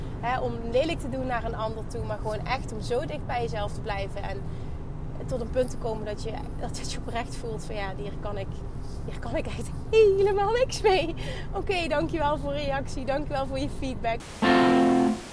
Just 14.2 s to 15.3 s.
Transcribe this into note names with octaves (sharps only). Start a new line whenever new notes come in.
A3 C4 F4 F#4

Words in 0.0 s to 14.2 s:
hè, om lelijk te doen naar een ander toe, maar gewoon echt om zo dicht bij jezelf te blijven. En tot een punt te komen dat je, dat je oprecht voelt van ja, hier kan ik, hier kan ik echt helemaal niks mee. Oké, dankjewel voor reactie, dankjewel voor je feedback.